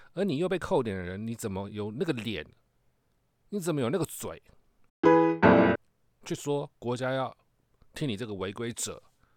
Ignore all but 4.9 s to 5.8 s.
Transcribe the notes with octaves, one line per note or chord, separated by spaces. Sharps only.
E3 G#4 B4
F#1 F2 A#2 G3 E4